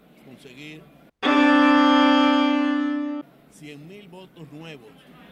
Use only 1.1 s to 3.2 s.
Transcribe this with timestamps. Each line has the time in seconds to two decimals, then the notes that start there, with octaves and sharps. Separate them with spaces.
1.23 C4 D4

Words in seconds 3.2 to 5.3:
100 mil votos nuevos